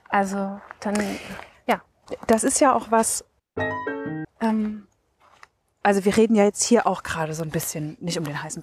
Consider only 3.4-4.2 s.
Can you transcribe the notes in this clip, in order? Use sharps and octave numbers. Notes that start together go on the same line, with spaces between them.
G#1 A4 D#5 G#5 A#6
B5
C#4 A4 G6
D#3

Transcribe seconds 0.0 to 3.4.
Also dann, ja. Das ist ja auch was,